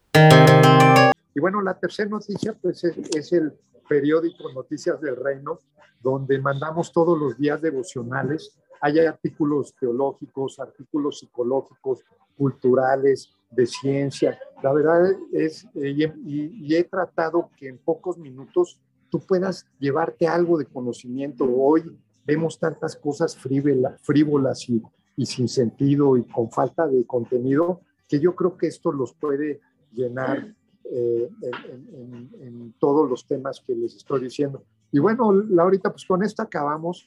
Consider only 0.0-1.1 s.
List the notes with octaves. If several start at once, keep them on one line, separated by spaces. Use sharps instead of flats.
D#3
C3
C3
C4
D5
C#5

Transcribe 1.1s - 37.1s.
Y bueno, la tercera noticia pues es, es el periódico Noticias del Reino, donde mandamos todos los días devocionales. Hay artículos teológicos, artículos psicológicos, culturales, de ciencia. La verdad es, eh, y, he tratado que en pocos minutos tú puedas llevarte algo de conocimiento. Hoy vemos tantas cosas frívolas, frívolas y, y sin sentido y con falta de contenido, que yo creo que esto los puede llenar eh, en, todos los temas que les estoy diciendo. Y bueno, Laurita, pues con esto acabamos